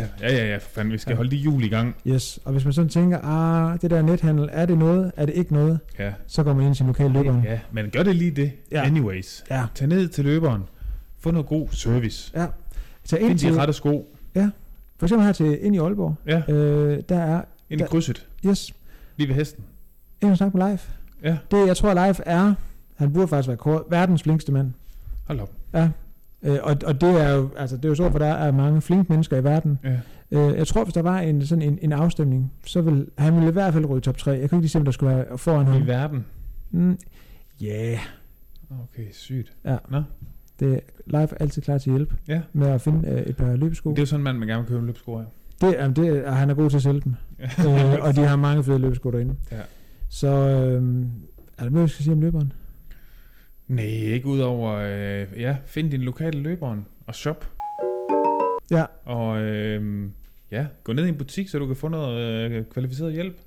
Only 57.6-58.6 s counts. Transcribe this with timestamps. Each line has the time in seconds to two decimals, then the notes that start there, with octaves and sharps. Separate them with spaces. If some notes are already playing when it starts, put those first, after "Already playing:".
Already playing: G#5
57.79 F#4 B4 D5
58.09 D4 G4 A#4 D5 A5
58.25 A#5
58.40 A#4 C#5 B5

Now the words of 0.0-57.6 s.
Ja, ja, ja, ja for fanden, vi skal Ja. holde de jul i gang. Yes. Og hvis man sådan tænker, ah, det der nethandel, er det noget, er det ikke noget, Ja, så går man ind til lokale løber. ja men gør det lige det. Ja. Anyways. Ja. Tag ned til løberen. Få noget god service. ja. Så ind Find til, de rette sko. for eksempel her til ind i Aalborg, Ja, øh, der er, ind i der- krydset. yes, Lige ved hesten. ind og snakke med Live. Ja, Det, jeg tror, Live er, han burde faktisk være verdens flinkeste mand. hold op. Ja. Øh, og, og det er jo, altså det er jo så, for der er mange flinke mennesker i verden. Ja. Øh, jeg tror, hvis der var en, sådan en, en afstemning, så vil han ville i hvert fald ryge top 3. Jeg kan ikke lige se, om der skulle være foran I ham. verden. Mm, yeah. Okay, sygt. Ja. Nå, Det er live altid klar til at hjælpe ja. med at finde øh, et par løbesko. Det er jo sådan en mand, man gerne vil købe løbsko af. Det, jamen, det er, han er god til at sælge dem. øh, og de har mange fede løbesko derinde. Ja. Så øh, er der mere, vi skal sige om løberen? Nej, ikke udover, øh, ja, find din lokale løberen og shop.